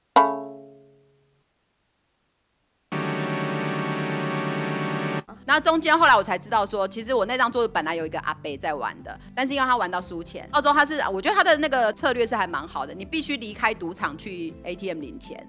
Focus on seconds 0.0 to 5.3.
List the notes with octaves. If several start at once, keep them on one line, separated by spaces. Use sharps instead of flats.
C#3 A3 B5
D3 D#3 F#3 G3 A3 C#4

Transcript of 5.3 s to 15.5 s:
那中间后来我才知道说，其实我那张桌子本来有一个阿伯在玩的，但是因为他玩到输钱，澳洲他是我觉得他的那个策略是还蛮好的，你必须离开赌场去 ATM 领钱。